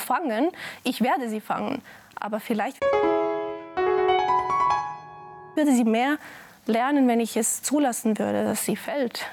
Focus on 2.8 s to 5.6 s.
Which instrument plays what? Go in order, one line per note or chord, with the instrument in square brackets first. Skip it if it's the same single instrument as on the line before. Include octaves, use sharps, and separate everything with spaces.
[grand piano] C#5
G#4
E4
F#4
G#4
F#4
F#5
G#5
B5
B5
C#6
B5
G#5